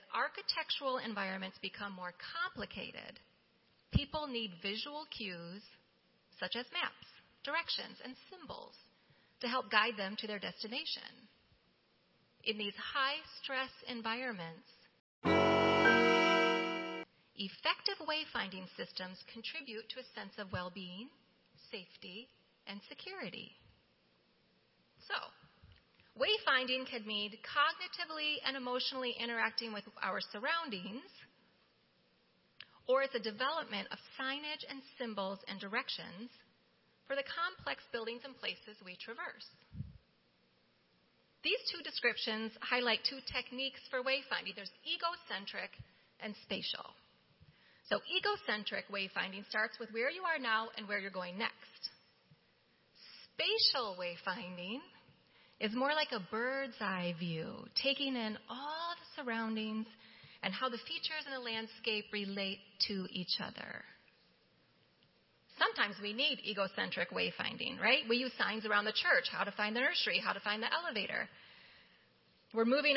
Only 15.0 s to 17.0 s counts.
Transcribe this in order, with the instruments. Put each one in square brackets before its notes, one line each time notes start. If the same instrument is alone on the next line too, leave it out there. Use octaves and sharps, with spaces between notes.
[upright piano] F#1 [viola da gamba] F#3 E4 A#4
[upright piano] A#3 G6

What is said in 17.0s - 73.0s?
Effective wayfinding systems contribute to a sense of well being, safety, and security. So, Wayfinding can mean cognitively and emotionally interacting with our surroundings, or it's a development of signage and symbols and directions for the complex buildings and places we traverse. These two descriptions highlight two techniques for wayfinding there's egocentric and spatial. So, egocentric wayfinding starts with where you are now and where you're going next. Spatial wayfinding is more like a bird's eye view, taking in all the surroundings and how the features in the landscape relate to each other. Sometimes we need egocentric wayfinding, right? We use signs around the church, how to find the nursery, how to find the elevator. We're moving